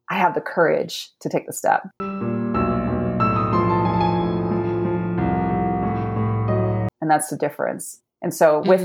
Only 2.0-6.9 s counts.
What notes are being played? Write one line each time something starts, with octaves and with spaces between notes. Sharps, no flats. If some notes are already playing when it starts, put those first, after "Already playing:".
Already playing: G3 E6
A#2
B1 E6
B1
A2 E6
D#6
F3 C6
A5
F3 G#5
A5
G#5
A2
F3
F3
C2
C2
A2
A2
F#3 D#5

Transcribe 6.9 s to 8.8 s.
And that's the difference. And so with mm.